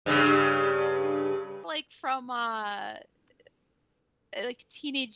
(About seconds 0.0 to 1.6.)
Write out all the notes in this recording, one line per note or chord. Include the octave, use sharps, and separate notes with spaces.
G2 C#3